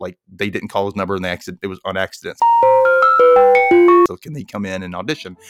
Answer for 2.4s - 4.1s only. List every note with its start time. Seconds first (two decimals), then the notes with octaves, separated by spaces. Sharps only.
2.42 A#5
2.63 C5
2.85 F6
3.02 E6
3.19 B4
3.36 G5
3.55 C#7
3.71 F4
3.88 C#6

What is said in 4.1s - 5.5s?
So can they come in and audition?